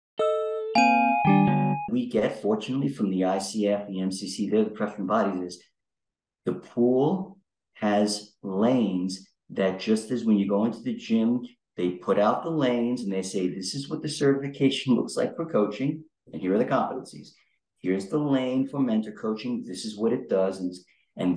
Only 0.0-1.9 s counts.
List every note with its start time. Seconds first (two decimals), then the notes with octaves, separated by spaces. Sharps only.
0.19 A4 D#5 E6
0.75 A#3 C4 F5 G#5 D#7
1.25 D#3 G3 D4 G5
1.47 D3 F#3 G3 B3